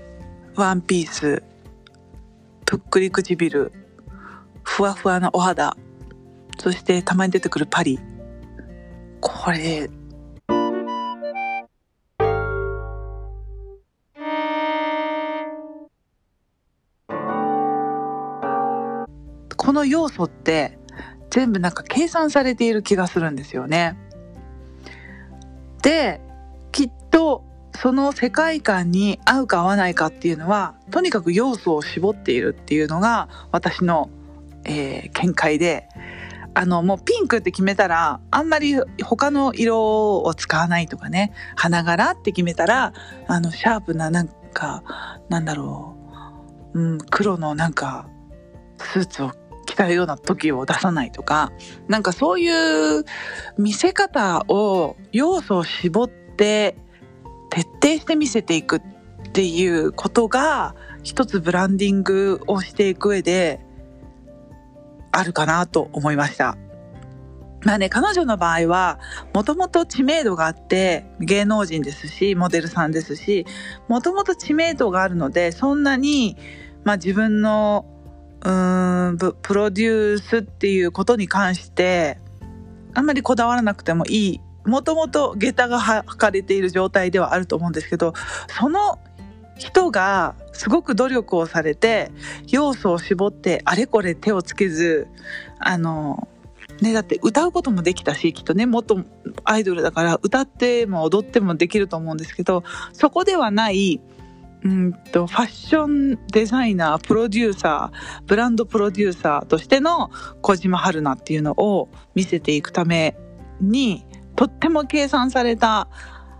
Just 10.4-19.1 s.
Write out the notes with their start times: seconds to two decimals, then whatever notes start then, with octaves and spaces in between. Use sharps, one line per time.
10.49 A#3 D4 F4 B5
10.72 F#4
10.86 B5
11.22 D5
11.34 G5
12.20 G#1 D#4 G4 A4 C#5 F5
14.19 D4 D#4
17.09 A2 D3 F3 F#3
17.27 B3 G4 F#5 A#5
18.42 C#3 A#3 G5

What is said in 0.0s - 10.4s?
ワンピース、ぷっくり唇、ふわふわなお肌、そしてたまに出てくるパリ。これ、